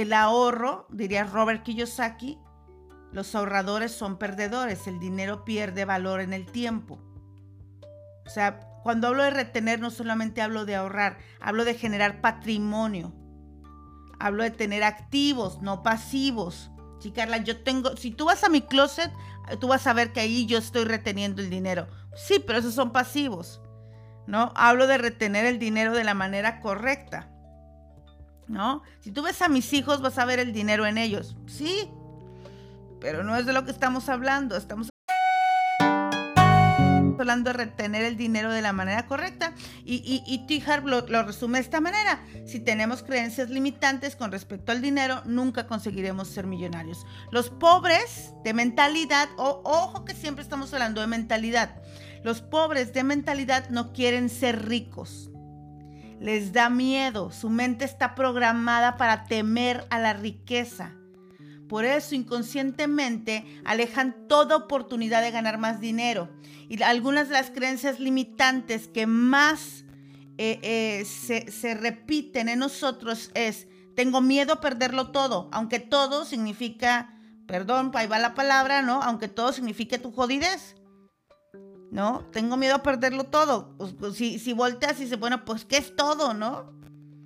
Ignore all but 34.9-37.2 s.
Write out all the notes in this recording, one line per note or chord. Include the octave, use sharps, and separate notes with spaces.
F#5
G3 D4
G#5
G#1 G#3 F#4 F#5
F#2 C#3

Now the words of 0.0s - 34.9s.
el ahorro, diría Robert Kiyosaki, los ahorradores son perdedores. El dinero pierde valor en el tiempo. O sea, cuando hablo de retener no solamente hablo de ahorrar, hablo de generar patrimonio hablo de tener activos, no pasivos. Sí, Carla, yo tengo, si tú vas a mi closet, tú vas a ver que ahí yo estoy reteniendo el dinero. Sí, pero esos son pasivos. ¿No? Hablo de retener el dinero de la manera correcta. ¿No? Si tú ves a mis hijos, vas a ver el dinero en ellos. Sí, pero no es de lo que estamos hablando. Estamos